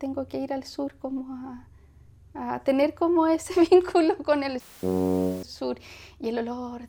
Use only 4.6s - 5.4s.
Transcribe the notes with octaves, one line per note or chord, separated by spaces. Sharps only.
F#2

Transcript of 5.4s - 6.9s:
sur y el olor